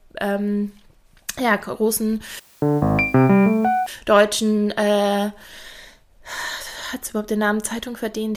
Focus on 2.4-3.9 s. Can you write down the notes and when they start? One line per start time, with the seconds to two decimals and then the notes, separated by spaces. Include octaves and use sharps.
2.62 D3
2.82 G#1
2.99 D7
3.14 C3
3.29 G3
3.46 A3
3.65 F#5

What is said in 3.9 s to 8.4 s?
deutschen äh, hat überhaupt den Namen Zeitung verdient?